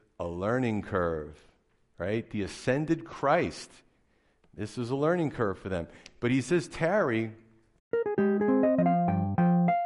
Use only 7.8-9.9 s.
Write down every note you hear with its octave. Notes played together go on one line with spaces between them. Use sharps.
A#4
G#4
G#3 G4
G#4
C4
D#5
F3 D#5
F5
G2 G5
F3 G5
F5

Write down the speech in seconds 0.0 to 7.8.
a learning curve, right? The ascended Christ. This was a learning curve for them. But he says, tarry